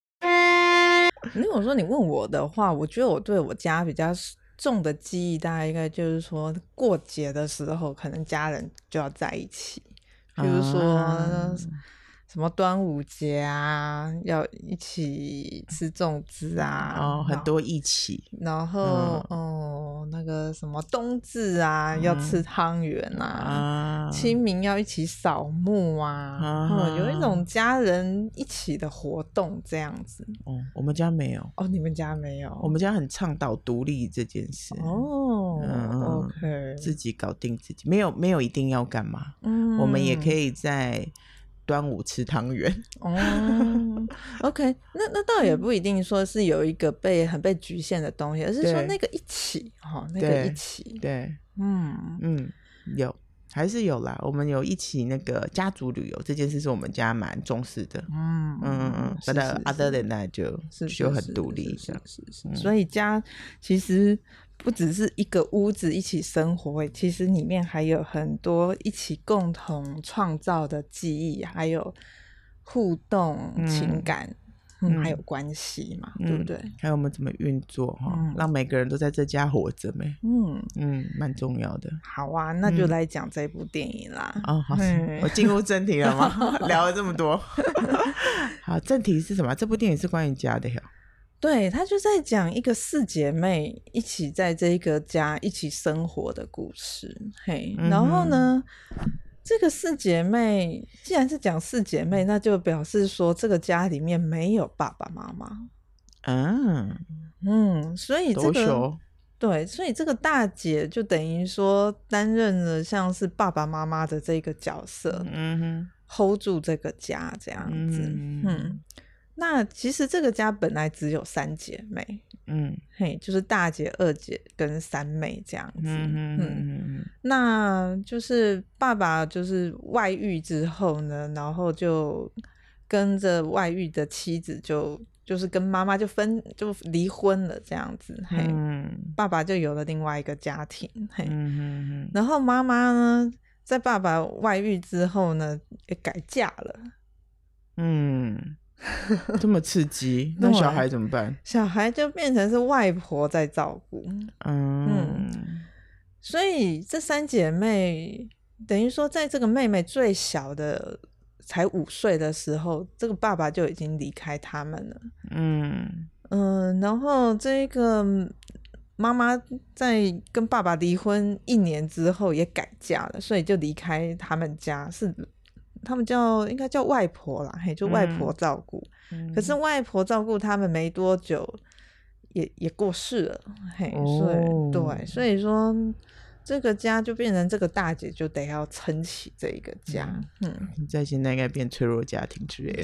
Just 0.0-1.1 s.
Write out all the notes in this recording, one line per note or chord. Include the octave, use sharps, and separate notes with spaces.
F4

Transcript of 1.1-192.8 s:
如果说你问我的话，我觉得我对我家比较重的记忆，大概应该就是说过节的时候，可能家人就要在一起，比如说。什么端午节啊，要一起吃粽子啊，哦，很多一起。然后，哦、那个什么冬至啊，嗯、要吃汤圆啊，啊清明要一起扫墓啊，啊嗯、有一种家人一起的活动这样子。哦，我们家没有。哦，你们家没有？我们家很倡导独立这件事。哦，嗯、，OK，自己搞定自己，没有没有一定要干嘛，嗯，我们也可以在 端午吃汤圆哦。OK，那那倒也不一定说是有一个被很被局限的东西，而是说那个一起哈，那个一起，对，嗯嗯，有。还是有啦，我们有一起那个家族旅游这件事，是我们家蛮重视的。嗯嗯嗯，But other than that 就是就很独立这样。是是，是。所以家其实不只是一个屋子一起生活，其实里面还有很多一起共同创造的记忆，还有互动情感。还有关系嘛，嗯、对不对？还有我们怎么运作哈，嗯、让每个人都在这家活着没？嗯嗯，蛮重要的。好啊，那就来讲这部电影啦。嗯、哦，好，嗯、 我进入正题了吗？聊了这么多，好，正题是什么？这部电影是关于家的哟。对，他就在讲一个四姐妹一起在这一个家一起生活的故事。嘿，然后呢？嗯这个四姐妹，既然是讲四姐妹，那就表示说这个家里面没有爸爸妈妈。嗯嗯，所以这个 对，所以这个大姐就等于说担任了像是爸爸妈妈的这个角色，嗯哼，hold 住这个家这样子，嗯。嗯那其实这个家本来只有三姐妹，嗯，嘿，就是大姐、二姐跟三妹这样子，嗯嗯，那就是爸爸就是外遇之后呢，然后就跟着外遇的妻子就就是跟妈妈就分就离婚了这样子，嘿，嗯，爸爸就有了另外一个家庭，嘿，嗯，然后妈妈呢，在爸爸外遇之后呢，也改嫁了，嗯。这么刺激，那小孩怎么办？小孩就变成是外婆在照顾。嗯，嗯，所以这三姐妹等于说，在这个妹妹最小的才五岁的时候，这个爸爸就已经离开他们了。嗯嗯，然后这个妈妈在跟爸爸离婚一年之后也改嫁了，所以就离开他们家是。他们叫应该叫外婆啦，嘿，就外婆照顾。嗯、可是外婆照顾他们没多久也，也也过世了，嘿，哦、所以对，所以说这个家就变成这个大姐就得要撑起这一个家。嗯，在现在应该变脆弱家庭之类的。